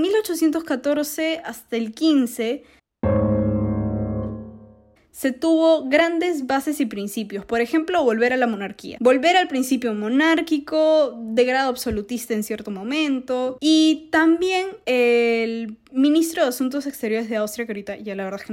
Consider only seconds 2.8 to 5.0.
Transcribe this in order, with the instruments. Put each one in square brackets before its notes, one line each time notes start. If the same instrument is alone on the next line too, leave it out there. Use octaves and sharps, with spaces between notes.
[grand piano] D1 G#2 C5 C#5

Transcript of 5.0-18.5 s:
se tuvo grandes bases y principios. Por ejemplo, volver a la monarquía. Volver al principio monárquico, de grado absolutista en cierto momento. Y también el ministro de Asuntos Exteriores de Austria, que ahorita ya la verdad es que